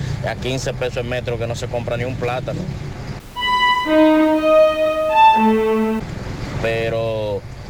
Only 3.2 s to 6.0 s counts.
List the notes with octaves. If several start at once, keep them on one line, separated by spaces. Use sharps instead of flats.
B5
D#4
D#5
A5
A3